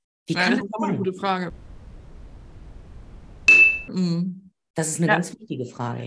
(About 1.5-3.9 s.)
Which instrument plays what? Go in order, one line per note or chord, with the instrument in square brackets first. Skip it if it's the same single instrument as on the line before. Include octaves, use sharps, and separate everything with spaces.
[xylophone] E7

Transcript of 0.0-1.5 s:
Wie ja, das, das ist eine gute Frage.